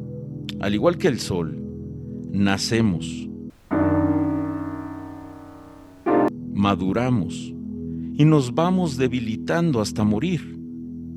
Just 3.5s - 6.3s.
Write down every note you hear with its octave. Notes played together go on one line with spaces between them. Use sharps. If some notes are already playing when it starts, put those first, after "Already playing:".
F#2 D#3 D4
C3 A3 D4 D#4 F4 G4